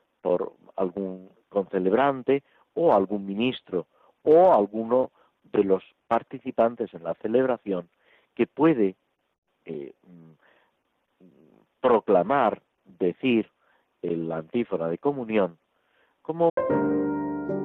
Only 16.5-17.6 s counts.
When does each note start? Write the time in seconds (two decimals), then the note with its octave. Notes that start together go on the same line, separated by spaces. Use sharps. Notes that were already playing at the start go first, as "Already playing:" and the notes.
16.57 C5
16.69 D2 D3 G3 D4 A#4
17.48 D3 G3 D4